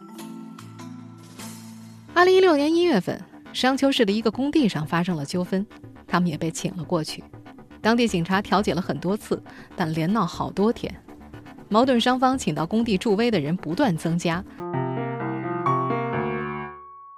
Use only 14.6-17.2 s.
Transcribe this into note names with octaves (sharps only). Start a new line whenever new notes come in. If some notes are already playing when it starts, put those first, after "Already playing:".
Already playing: F3
C3
A#3
C2
F3
C3 C#6
A#3
D2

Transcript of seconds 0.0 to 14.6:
二零一六年一月份，商丘市的一个工地上发生了纠纷，他们也被请了过去。当地警察调解了很多次，但连闹好多天，矛盾双方请到工地助威的人不断增加，